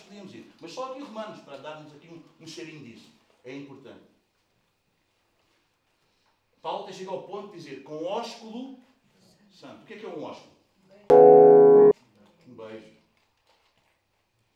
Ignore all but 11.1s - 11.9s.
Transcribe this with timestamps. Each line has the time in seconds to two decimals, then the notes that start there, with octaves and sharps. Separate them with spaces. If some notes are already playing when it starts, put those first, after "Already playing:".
Already playing: C#3 E3 B3 F#4
11.74 D#3 G#3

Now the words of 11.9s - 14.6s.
Um beijo.